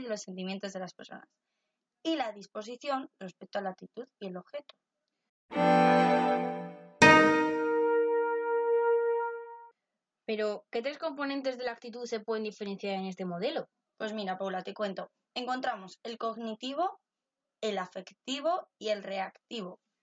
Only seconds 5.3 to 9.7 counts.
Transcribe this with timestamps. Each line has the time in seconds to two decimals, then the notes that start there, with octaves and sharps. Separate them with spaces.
5.52 F3 B3 D4 A4 G5
7.02 D#4 A#4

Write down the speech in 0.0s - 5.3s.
de los sentimientos de las personas y la disposición respecto a la actitud y el objeto.